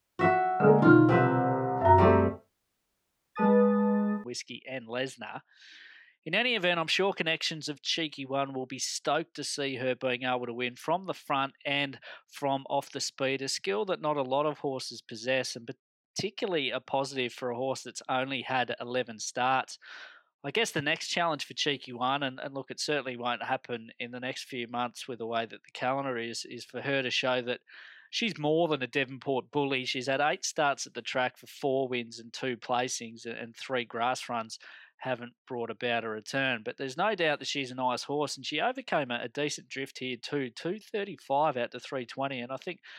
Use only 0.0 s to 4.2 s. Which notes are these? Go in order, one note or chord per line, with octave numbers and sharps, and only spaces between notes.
F#4 E5
D3 G#3 A#3 A#4
B2 D#3 F4 F6
C2 C4 B4 E5
F#2 F#4 E5 A#5
G3 A3 C4
G#3 B4 A5 D#6 A6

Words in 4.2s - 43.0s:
Whiskey and Lesnar. In any event, I'm sure connections of Cheeky One will be stoked to see her being able to win from the front and from off the speed, a skill that not a lot of horses possess, and particularly a positive for a horse that's only had 11 starts. I guess the next challenge for Cheeky One, and, and look, it certainly won't happen in the next few months with the way that the calendar is, is for her to show that she's more than a Devonport bully. She's had eight starts at the track for four wins and two placings and three grass runs haven't brought about a return. But there's no doubt that she's a nice horse, and she overcame a, a decent drift here too, two thirty five out to three twenty, and I think